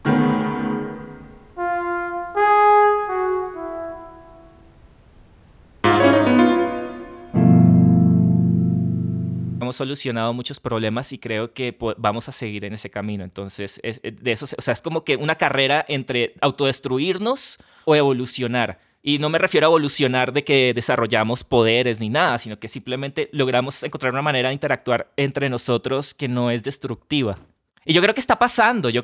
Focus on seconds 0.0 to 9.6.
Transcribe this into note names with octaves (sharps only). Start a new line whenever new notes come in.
D2 D#3 G#3 B3 C#4
F4
G#4
F#4
E4
G#2 F4
C#4 E4 C#5
D#4
B3
F4
G2 B2 F3 A3 E4 F4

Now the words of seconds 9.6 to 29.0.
hemos solucionado muchos problemas y creo que vamos a seguir en ese camino. Entonces, es- es- de eso, o sea, es como que una carrera entre autodestruirnos o evolucionar. Y no me refiero a evolucionar de que desarrollamos poderes ni nada, sino que simplemente logramos encontrar una manera de interactuar entre nosotros que no es destructiva. Y yo creo que está pasando. Yo